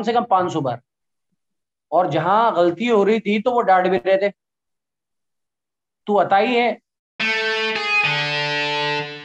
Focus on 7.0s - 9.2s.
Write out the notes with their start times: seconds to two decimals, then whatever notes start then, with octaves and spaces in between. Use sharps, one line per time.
7.21 A3
7.76 G#4
8.04 D3